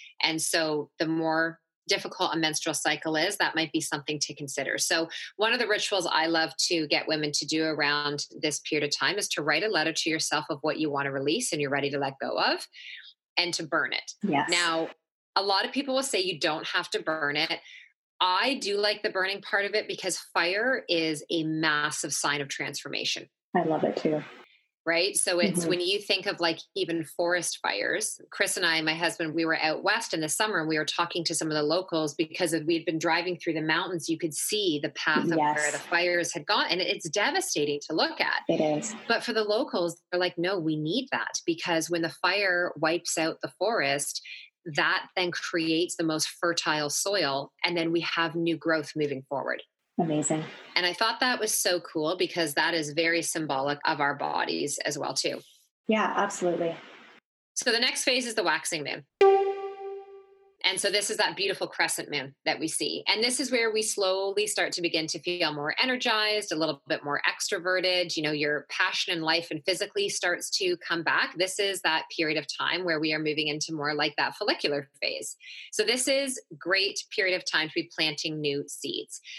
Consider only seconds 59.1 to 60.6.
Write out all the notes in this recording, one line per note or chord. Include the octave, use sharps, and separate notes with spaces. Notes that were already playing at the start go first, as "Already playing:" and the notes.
G4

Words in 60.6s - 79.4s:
And so this is that beautiful crescent moon that we see. And this is where we slowly start to begin to feel more energized, a little bit more extroverted. You know, your passion in life and physically starts to come back. This is that period of time where we are moving into more like that follicular phase. So this is great period of time to be planting new seeds.